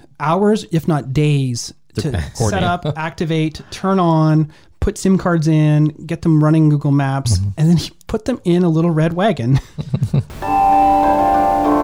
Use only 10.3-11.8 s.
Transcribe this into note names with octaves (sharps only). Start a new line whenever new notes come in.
D3 G3 A5
A5
B5
A5
A2 G3 C5
F4
D4
D3 F3 A3